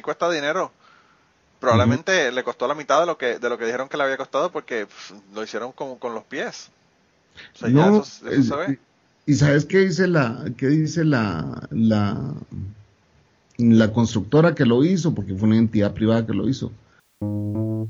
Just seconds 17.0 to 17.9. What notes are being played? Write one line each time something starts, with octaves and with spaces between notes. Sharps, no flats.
G#2
A2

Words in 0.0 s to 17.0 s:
cuesta dinero. Probablemente le costó la mitad de lo que de lo que dijeron que le había costado porque lo hicieron como con los pies. O sea, no, eso, eso se ve. ¿Y sabes qué dice la, qué dice la, la, la constructora que lo hizo? Porque fue una entidad privada que lo hizo.